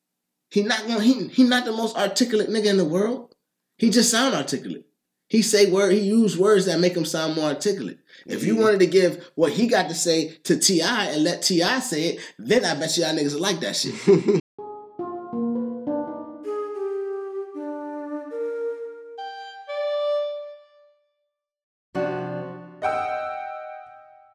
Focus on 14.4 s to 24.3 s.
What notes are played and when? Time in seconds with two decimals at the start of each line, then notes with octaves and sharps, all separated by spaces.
14.59 G#4
14.99 F4
15.33 A#3
15.55 B4
15.87 D4
16.07 D#4
16.45 G#4
16.75 G4
17.54 D4
18.31 A#4
19.18 G5
19.68 D5
21.95 C3 F3 D4 F#4
22.82 D#5 F#5 G5 E6